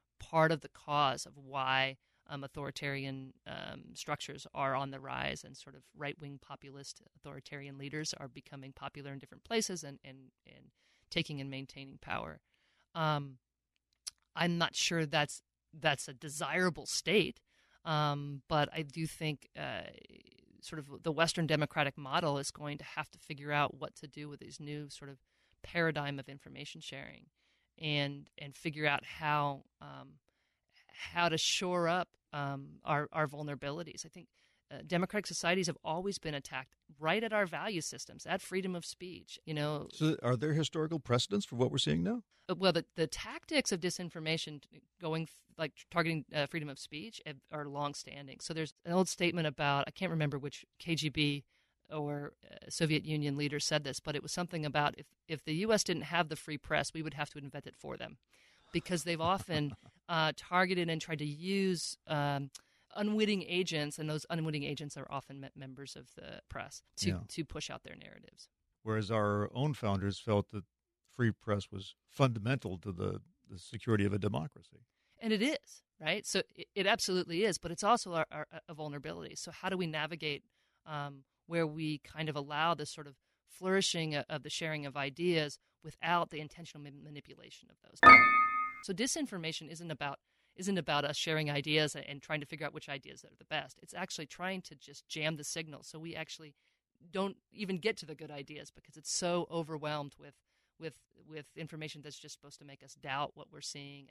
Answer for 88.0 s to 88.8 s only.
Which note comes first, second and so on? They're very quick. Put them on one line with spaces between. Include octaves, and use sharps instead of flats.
A6 D#6 C#7 C7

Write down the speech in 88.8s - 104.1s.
So disinformation isn't about isn't about us sharing ideas and trying to figure out which ideas are the best. It's actually trying to just jam the signal. So we actually don't even get to the good ideas because it's so overwhelmed with with with information that's just supposed to make us doubt what we're seeing.